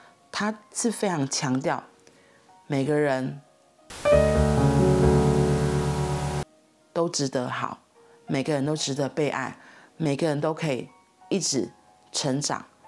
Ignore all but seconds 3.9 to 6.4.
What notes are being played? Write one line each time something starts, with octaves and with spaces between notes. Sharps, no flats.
D5
D2 D#5
D2
C#3
F#3
D2